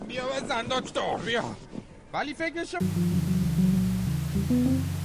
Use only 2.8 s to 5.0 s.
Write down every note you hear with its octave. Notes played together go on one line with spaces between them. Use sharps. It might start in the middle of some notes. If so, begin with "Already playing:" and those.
G2 D#3 F#3
F3
F2 C#3 E3 F#3
F#3
C#2 C#3 E3
F#3
C2 A#2 F#3
D#2 C#3 E3
E2 C#3 E3 G3
B3
F#2 C#3 E3 C4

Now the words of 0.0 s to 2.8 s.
بیا بزن دکتر بیا. ولی فکرشو